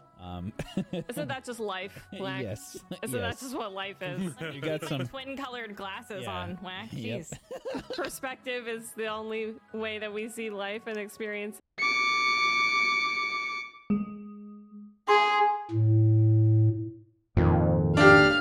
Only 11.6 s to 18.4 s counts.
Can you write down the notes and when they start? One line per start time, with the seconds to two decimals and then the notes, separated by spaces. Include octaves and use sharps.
11.79 D6 C#7
13.90 G#3
15.08 G#4 C6
15.71 A2
17.37 G#1 F2 A#2 D#3
17.97 D4 G4 F5 F6